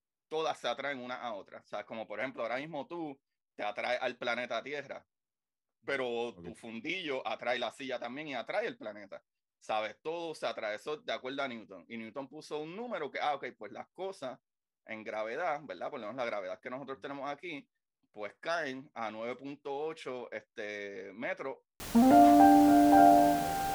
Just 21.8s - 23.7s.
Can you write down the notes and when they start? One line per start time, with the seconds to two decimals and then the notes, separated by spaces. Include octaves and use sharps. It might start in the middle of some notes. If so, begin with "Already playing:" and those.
21.95 A#3
22.02 C4
22.11 D4 F5
22.40 G5
22.68 F5
22.92 G5
22.97 F5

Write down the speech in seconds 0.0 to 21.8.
todas se atraen una a otra. O sea, como por ejemplo, ahora mismo tú te atrae al planeta Tierra, pero tu fundillo atrae la silla también y atrae el planeta. ¿Sabes? Todo se atrae. Eso de acuerdo a Newton. Y Newton puso un número que, ah, ok, pues las cosas en gravedad, ¿verdad? Por lo menos la gravedad que nosotros tenemos aquí, pues caen a 9.8 este, metros